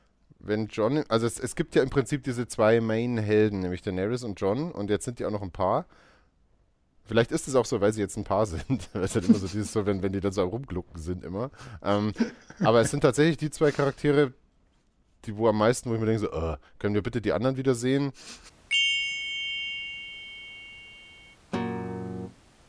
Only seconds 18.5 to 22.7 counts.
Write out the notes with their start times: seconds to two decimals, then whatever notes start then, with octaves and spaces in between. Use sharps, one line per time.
18.71 C#7 F7 G7
21.53 F#2 A#2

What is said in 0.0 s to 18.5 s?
wenn John, also es, es gibt ja im Prinzip diese zwei Main-Helden, nämlich Daenerys und John und jetzt sind die auch noch ein Paar. Vielleicht ist es auch so, weil sie jetzt ein Paar sind. Es ist halt immer so dieses so, wenn, wenn die dann so rumglucken sind immer. Ähm, aber es sind tatsächlich die zwei Charaktere, die wo am meisten, wo ich mir denke, so, uh, können wir bitte die anderen wieder sehen?